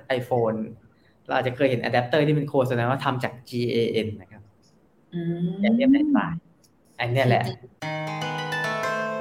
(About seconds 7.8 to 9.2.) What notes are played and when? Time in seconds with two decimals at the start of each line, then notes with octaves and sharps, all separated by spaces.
7.82 D#3
8.07 G#3
8.21 B3
8.38 B5
8.52 A5
8.64 A3
8.83 C5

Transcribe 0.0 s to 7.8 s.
iPhone เราอาจจะเคยเห็นอะแดปเตอร์ที่เป็นโฆษณาว่าทำจาก GAN นะครับ อืม gallium nitride อันเนี้ยแหละ